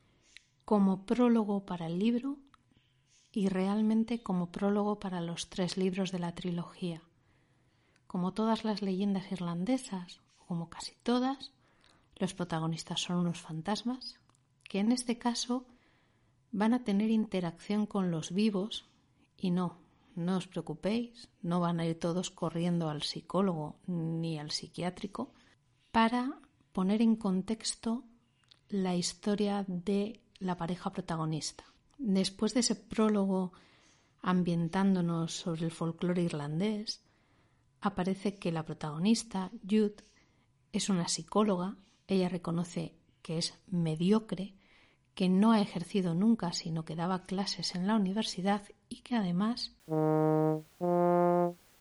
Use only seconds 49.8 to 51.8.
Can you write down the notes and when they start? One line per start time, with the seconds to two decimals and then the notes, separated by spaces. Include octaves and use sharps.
49.90 D#3
50.81 F3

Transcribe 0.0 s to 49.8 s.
como prólogo para el libro y realmente como prólogo para los tres libros de la trilogía. Como todas las leyendas irlandesas, como casi todas, los protagonistas son unos fantasmas que en este caso van a tener interacción con los vivos y no, no os preocupéis, no van a ir todos corriendo al psicólogo ni al psiquiátrico para poner en contexto la historia de la pareja protagonista. Después de ese prólogo ambientándonos sobre el folclore irlandés, aparece que la protagonista, Jude, es una psicóloga, ella reconoce que es mediocre, que no ha ejercido nunca, sino que daba clases en la universidad y que además